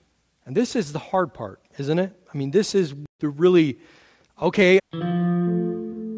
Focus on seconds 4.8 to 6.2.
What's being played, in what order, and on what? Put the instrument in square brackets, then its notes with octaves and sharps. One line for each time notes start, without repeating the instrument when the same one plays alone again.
[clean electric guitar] E3
[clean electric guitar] F3 [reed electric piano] F4
[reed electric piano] A3
A3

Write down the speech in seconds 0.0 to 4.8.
And this is the hard part, isn't it? I mean, this is the really, okay,